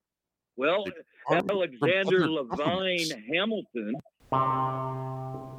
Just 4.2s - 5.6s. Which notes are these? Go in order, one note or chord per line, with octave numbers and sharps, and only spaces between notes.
C3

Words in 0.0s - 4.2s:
Well, Alexander Levine Hamilton